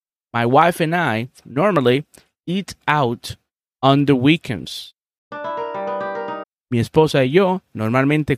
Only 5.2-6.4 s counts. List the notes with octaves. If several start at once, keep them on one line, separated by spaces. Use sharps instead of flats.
D4
E4
A#4
G3
B3
G4
A#4
D#4